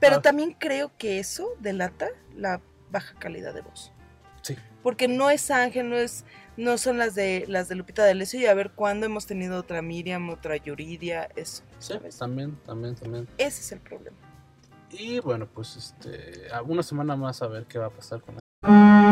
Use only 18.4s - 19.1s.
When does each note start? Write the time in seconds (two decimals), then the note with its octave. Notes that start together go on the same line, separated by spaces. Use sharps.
18.66 G#3